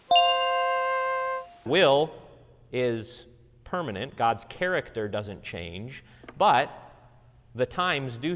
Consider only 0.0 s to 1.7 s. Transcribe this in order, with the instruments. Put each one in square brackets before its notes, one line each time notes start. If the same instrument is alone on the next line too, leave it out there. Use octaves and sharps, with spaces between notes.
[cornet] C5 [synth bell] F5 F7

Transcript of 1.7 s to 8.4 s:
will is permanent. God's character doesn't change, but the times do